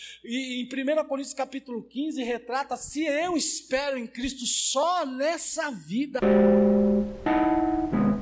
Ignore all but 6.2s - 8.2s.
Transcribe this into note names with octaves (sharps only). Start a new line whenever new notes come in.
G#3 F#4 G4 C5 D5
D#4 E4 D#5 F#5 A5
D#2 C3 G#3 B3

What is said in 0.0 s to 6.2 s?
E em 1 Coríntios capítulo 15 retrata se eu espero em Cristo só nessa vida